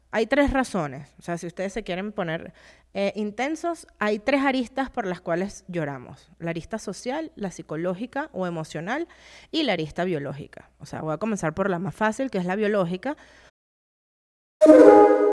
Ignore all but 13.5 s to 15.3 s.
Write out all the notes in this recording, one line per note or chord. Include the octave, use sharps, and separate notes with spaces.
D#5
D#4
C5
B4
G#4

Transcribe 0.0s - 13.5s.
Hay tres razones, o sea, si ustedes se quieren poner eh, intensos, hay tres aristas por las cuales lloramos. La arista social, la psicológica o emocional y la arista biológica. O sea, voy a comenzar por la más fácil, que es la biológica,